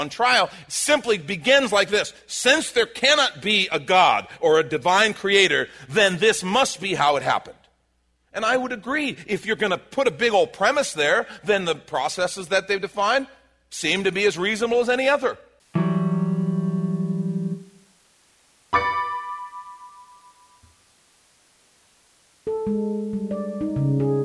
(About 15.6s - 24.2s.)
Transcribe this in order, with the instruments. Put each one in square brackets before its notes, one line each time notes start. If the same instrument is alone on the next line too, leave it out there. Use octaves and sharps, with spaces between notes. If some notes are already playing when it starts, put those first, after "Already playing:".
[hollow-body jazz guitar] E3 F#3 G3
[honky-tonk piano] B5 D6 A6 C#7
[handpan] A4
G#3
G3
D5
D#4
C#3
G#4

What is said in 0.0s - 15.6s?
on trial, simply begins like this. Since there cannot be a God or a divine creator, then this must be how it happened. And I would agree. If you're going to put a big old premise there, then the processes that they've defined seem to be as reasonable as any other.